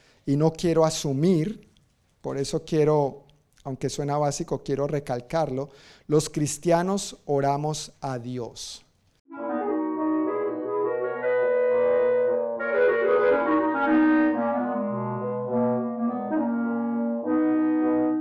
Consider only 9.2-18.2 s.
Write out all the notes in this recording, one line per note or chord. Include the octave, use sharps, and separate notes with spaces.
C#4 E4
A#2
B3 D#4
G#4
A#2 D#4 F#4
A#2 D#4 F#4
B2 E4 G#4
E4
D#4 F#4
B2
E4 G#4
B2 F#4 A#4
A#4 C#5
B2
B4 D#5
A#2
A#2
A#2
A#2
A#2 A#4 C#5
G#4 B4
A#2 F#4 A#4
G#4 B4
A#2 G#4 B4
C#4 E4
A#2 D#4 F#4
D#4
A#2 C#4
B3 D#4
A#2
A#2 A#3 C#4
G#3 B3
A#2
G#3
B2
B2
B2 A#3
B2
A#3
A#2 G#3 B3
D#4
A#2 A#3 C#4
A#2
A#2
B2 B3 D#4
B2
B2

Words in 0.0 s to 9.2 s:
y no quiero asumir, por eso quiero, aunque suena básico, quiero recalcarlo, los cristianos oramos a Dios,